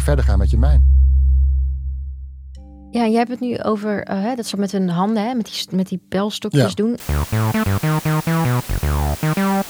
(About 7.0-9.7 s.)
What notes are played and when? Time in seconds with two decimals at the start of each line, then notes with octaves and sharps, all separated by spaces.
7.09 D2
7.32 A2
7.54 A3
7.66 G2
7.83 D#3
8.05 D#3
8.27 E3
8.45 B2
8.69 F#1
8.83 D2
9.23 D#3
9.37 G3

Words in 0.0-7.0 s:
verder gaan met je mijn. Ja, jij hebt het nu over uh, dat ze met hun handen, hè, met die, met die doen.